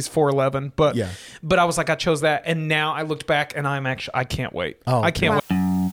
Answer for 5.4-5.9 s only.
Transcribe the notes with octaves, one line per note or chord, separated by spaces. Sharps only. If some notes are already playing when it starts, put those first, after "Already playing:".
F#2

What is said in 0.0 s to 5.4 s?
He's four eleven, but Yeah. But I was like, I chose that, and now I looked back, and I'm actually I can't wait. Oh, I can't Wow.